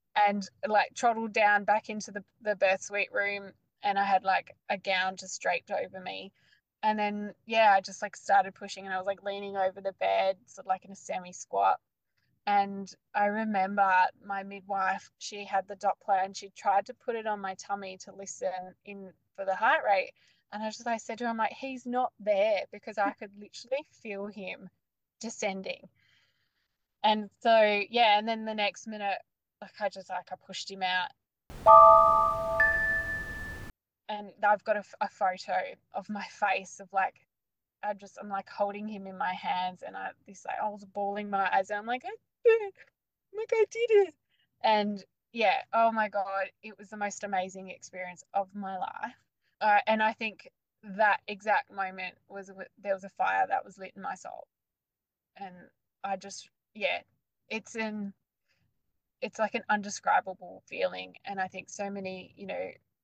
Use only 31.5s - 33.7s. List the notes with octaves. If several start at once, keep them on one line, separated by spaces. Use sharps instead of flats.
E5 A5 D6 D#6
A6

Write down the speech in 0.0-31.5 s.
and like trottled down back into the, the birth suite room and I had like a gown just draped over me. And then yeah, I just like started pushing and I was like leaning over the bed, sort of like in a semi squat. And I remember my midwife, she had the Doppler and she tried to put it on my tummy to listen in for the heart rate. And I just I said to him, I'm like, he's not there because I could literally feel him descending. And so yeah, and then the next minute, like I just like I pushed him out